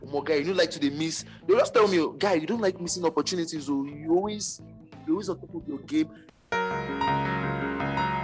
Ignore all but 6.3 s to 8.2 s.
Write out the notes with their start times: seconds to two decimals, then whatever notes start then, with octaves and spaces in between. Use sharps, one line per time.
6.52 F#3 A#4
6.71 C#2
6.89 C#3
7.01 A#5
7.07 C#2
7.25 F#3
7.43 C#2
7.61 C#3
7.80 C#2
7.97 F#3 A#5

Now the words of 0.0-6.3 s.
my guy, you don't like to dey miss. They just tell me, guy, you don't like missing opportunities. So you always, you always on top of your game.